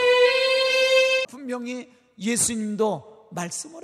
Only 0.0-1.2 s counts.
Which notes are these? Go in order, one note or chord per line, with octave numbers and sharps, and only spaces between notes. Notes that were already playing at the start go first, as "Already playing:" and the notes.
Already playing: B4
C5
C5